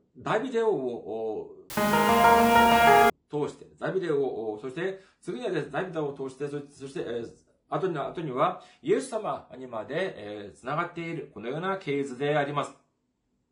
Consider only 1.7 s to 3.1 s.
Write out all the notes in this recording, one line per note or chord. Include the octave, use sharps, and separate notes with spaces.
G#3
A#4
A#3
A#4
A#3
A#4
A#3
G#4